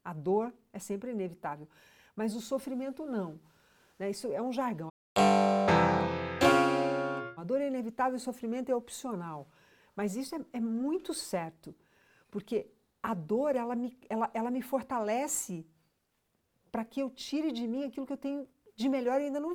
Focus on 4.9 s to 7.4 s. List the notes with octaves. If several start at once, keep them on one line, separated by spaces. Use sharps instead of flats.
G2 D3
F2 C3 E3
C#3 C4 C#4 F4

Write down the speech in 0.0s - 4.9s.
A dor é sempre inevitável, mas o sofrimento não. Né? Isso é um jargão.